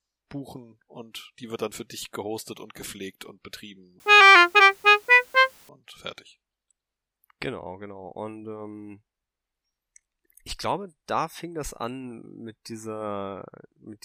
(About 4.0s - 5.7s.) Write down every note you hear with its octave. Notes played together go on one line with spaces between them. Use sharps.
G#4
G4
F4
G#4
G4
G#4
B4
C5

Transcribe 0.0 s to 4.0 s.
buchen und die wird dann für dich gehostet und gepflegt und betrieben